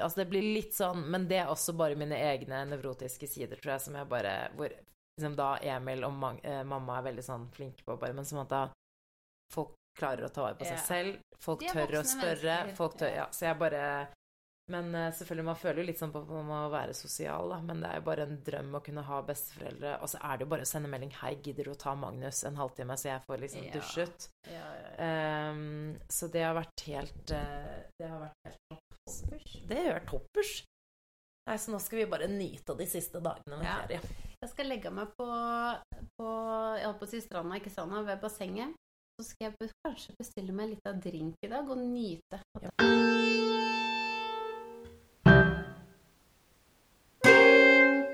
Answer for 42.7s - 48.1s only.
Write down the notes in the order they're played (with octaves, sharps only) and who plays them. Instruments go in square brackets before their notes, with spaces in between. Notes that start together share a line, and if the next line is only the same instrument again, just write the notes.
[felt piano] A#3 G4 G6 [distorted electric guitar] A4
[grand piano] C2 G6 [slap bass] E3 F#3
[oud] C#4 G4 A#4 [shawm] C5